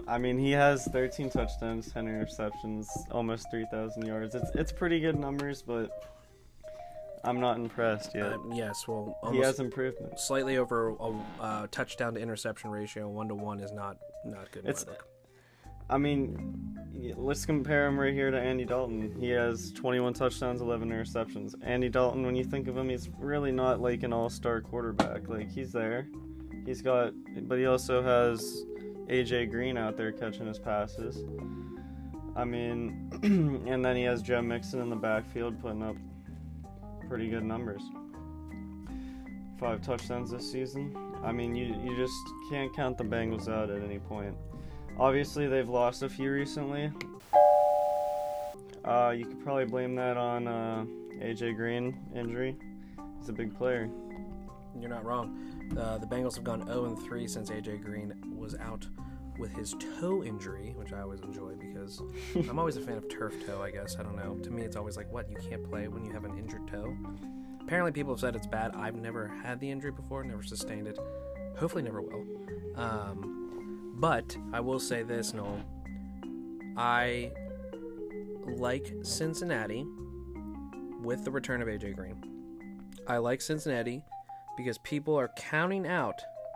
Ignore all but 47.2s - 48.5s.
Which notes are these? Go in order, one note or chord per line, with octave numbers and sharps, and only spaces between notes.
D5 F#5 G#5